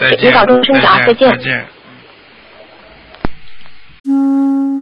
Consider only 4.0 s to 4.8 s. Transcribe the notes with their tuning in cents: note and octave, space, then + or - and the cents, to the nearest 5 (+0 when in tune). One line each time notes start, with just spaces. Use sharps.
C#4 -20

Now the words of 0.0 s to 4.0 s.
您保重身体啊，再再见再。见。